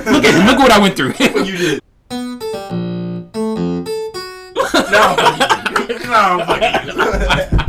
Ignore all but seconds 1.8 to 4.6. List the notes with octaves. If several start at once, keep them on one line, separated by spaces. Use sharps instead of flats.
B3
A4
G3
A#1
A3
F2
A4
F#4